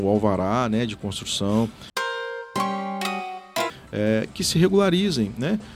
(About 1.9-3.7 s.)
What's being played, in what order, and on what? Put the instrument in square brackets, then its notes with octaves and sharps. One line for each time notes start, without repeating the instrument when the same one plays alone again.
[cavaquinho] A#4 C5
[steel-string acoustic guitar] G3 C#4 G4 [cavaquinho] C6 C#6
[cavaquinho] F#4 D#6
[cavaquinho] E4 F4 E5 [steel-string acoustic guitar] A#4 B4 G#5